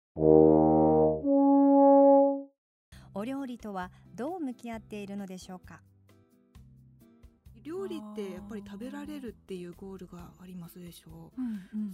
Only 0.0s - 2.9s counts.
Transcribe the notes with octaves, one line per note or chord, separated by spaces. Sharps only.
D#2
C#4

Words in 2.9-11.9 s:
お料理とはどう向き合っているのでしょうか？料理ってやっぱり食べられるっていうゴールがありますでしょう、うんうん。